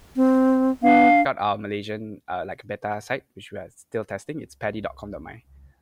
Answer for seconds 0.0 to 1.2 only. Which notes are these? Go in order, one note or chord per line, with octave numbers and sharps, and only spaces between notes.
C4
B3 D4 F5